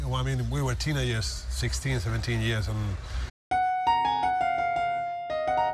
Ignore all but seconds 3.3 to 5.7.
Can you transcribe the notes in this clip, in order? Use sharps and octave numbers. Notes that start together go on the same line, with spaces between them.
F#5
A#5
G#5
F#5
F5
F5
F5
D#5
F#5
A#5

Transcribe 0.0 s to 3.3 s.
I mean, we were teenagers, 16, 17 years, and